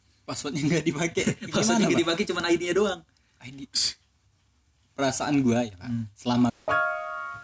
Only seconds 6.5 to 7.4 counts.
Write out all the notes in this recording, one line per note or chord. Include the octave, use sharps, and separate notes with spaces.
D#5 F5 C#6 D#6 F6 G#6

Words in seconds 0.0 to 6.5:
Passwordnya nggak dipakai. Passwordnya nggak Pak? dipakai cuman ID-nya doang. ID perasaan gua ya pak Hmm. selama